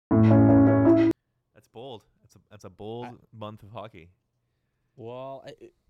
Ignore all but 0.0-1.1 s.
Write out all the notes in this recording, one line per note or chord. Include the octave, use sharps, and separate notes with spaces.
A2
C#4
C#4
C#4
E4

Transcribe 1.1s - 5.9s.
That's bold. That's a that's a bold I- month of hockey. Well, it,